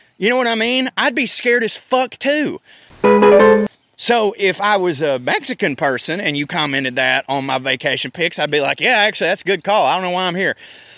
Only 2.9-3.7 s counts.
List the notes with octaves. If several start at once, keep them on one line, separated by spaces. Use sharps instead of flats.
G#3 G#4 B4
G#4 B4
D5
G#3 A4 C5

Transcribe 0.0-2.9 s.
You know what I mean? I'd be scared as fuck too.